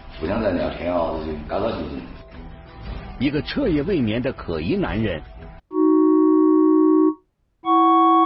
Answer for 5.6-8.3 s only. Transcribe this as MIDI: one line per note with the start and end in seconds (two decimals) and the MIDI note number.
5.73 7.08 63
5.73 7.08 66
7.65 8.23 64
7.65 8.23 78
7.65 8.23 85